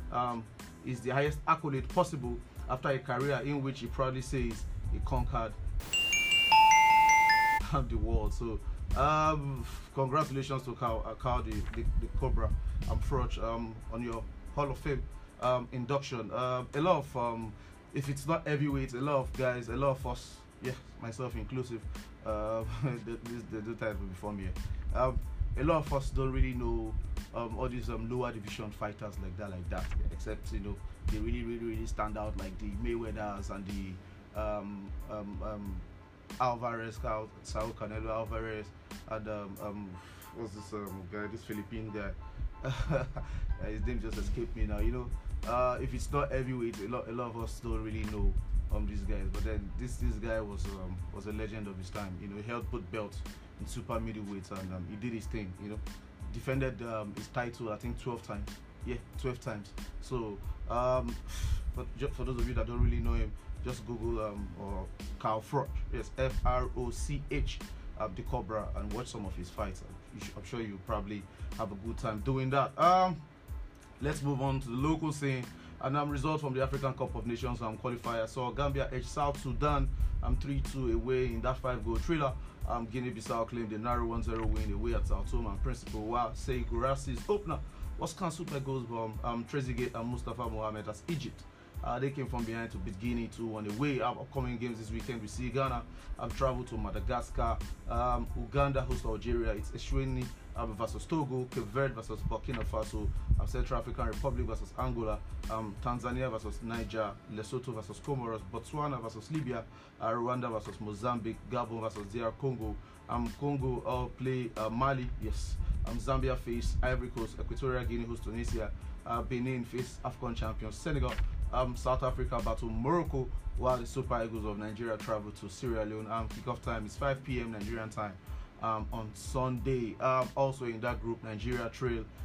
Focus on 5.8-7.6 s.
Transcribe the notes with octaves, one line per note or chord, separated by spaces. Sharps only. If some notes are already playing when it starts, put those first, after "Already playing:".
F7
D7
F7
A5
C7
A5
C7
A6